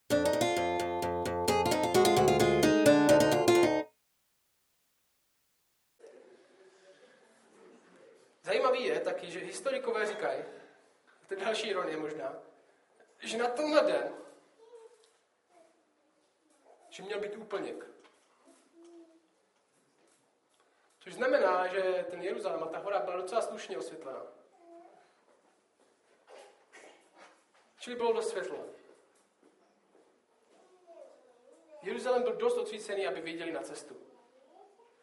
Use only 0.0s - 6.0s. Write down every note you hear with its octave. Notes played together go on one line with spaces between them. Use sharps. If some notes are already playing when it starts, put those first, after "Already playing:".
F2 D4
D#4
F2
F4
F2
F2
F2
F2
F2 G#4
F4
F2 D#4
F4
G#3 F#4
F4
D2 F#4
F4
G#3 F4
G#3 D#4
D3 D4
D2 D#4
D#4
D2 F4
F4
D2
D#4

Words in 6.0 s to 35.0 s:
Zajímavý je taky, že historikové říkají, to je další ironie možná, že na tomhle den, že měl být úplněk. Což znamená, že ten Jeruzalém a ta hora byla docela slušně osvětlená. Čili bylo dost světlo. Jeruzalém byl dost odsvícený, aby viděli na cestu.